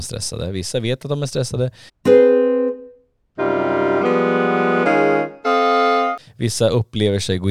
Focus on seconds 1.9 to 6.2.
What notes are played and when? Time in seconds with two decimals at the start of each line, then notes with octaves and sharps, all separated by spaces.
2.05 C4 G#4 B4 C5
3.38 F#2 C3 G3 D#4 F4
4.01 F3 G3 G#3 B3
4.84 D#3 G#3 C#4 F4 G#4
5.44 C4 A4 D#5 F5